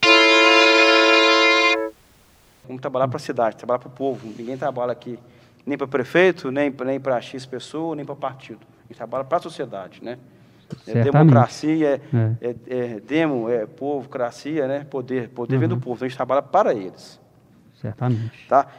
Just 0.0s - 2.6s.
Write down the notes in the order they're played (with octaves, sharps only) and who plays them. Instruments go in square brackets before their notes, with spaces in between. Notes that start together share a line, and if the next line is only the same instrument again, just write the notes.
[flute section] E4 A4 C#5 [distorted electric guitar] F4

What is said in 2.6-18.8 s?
Vamos trabalhar para a cidade, trabalhar para o povo. Ninguém trabalha aqui nem para prefeito, nem, nem para X pessoa, nem para partido. A gente trabalha para a sociedade, né? É democracia, é, é. é, é demo, é povocracia, né? Poder, poder uhum. vem do povo. Então a gente trabalha para eles. Certamente. Tá?